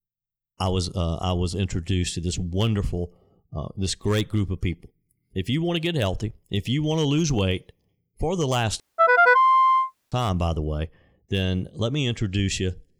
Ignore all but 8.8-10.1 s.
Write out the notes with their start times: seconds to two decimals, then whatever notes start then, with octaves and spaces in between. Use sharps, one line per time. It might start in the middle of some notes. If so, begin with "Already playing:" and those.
8.99 E5
9.08 B4
9.17 F5
9.26 B4
9.35 C6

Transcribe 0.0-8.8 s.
I was uh, I was introduced to this wonderful, uh, this great group of people. If you want to get healthy, if you want to lose weight, for the last